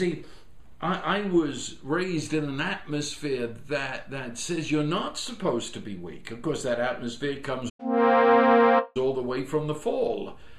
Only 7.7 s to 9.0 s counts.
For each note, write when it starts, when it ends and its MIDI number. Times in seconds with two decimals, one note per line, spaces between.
7.82 8.78 58
7.82 8.78 60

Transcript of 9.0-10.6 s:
all the way from the fall.